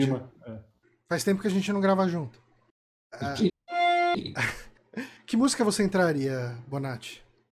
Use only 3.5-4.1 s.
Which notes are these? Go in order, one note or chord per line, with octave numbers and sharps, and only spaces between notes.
F4 F5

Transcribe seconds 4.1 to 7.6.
Que música você entraria, Bonatti?